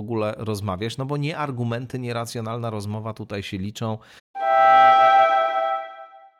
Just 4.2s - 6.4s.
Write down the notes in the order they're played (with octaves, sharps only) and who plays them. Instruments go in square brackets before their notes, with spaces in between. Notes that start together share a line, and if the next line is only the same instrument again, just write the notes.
[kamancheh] E5 G5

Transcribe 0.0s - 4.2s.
ogóle rozmawiać, no bo nie argumenty, nie racjonalna rozmowa tutaj się liczą,